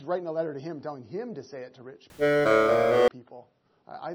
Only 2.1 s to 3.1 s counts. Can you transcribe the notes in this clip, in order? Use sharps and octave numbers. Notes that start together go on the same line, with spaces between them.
D3
A2
A#2
B2